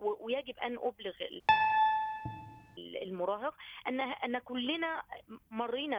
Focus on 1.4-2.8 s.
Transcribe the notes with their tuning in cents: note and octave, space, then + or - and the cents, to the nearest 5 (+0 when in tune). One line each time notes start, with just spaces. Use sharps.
A5 -20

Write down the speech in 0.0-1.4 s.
ويجب أن أبلغ